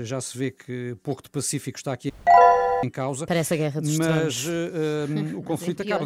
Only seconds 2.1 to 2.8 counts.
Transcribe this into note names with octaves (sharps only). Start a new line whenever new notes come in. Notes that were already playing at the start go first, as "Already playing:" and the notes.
B4 D#5 F5 G5 B5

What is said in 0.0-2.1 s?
Uhum. já se vê que pouco de pacífico está aqui